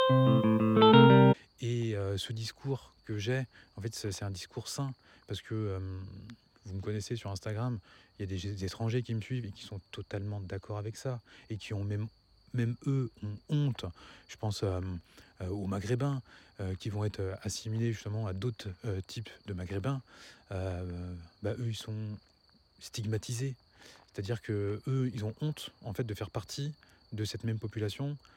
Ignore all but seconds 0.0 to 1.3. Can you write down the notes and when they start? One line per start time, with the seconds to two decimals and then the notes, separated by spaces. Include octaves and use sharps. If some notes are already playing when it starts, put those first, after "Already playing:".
Already playing: C5
0.10 C3
0.27 A2
0.44 A2
0.60 A2
0.77 A3
0.82 A4
0.93 C3 A#4
1.10 G3